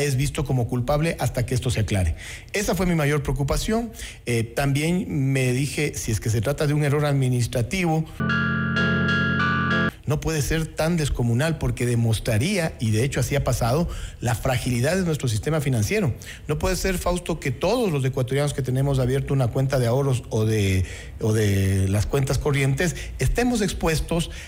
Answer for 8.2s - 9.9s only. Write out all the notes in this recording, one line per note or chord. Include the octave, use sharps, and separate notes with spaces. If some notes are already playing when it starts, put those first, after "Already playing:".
Already playing: F#2 C#3 F3 A3 D6 F#6
F6 G#6
F#2 C#3 F3 A3 F6 G#6
F6 G#6
D6 F#6
F3 A3 F6 G#6